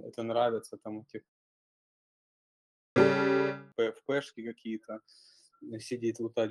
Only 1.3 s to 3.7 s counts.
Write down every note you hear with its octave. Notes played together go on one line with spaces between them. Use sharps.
C#3 G3 A4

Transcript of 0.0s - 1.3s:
это нравится, там эти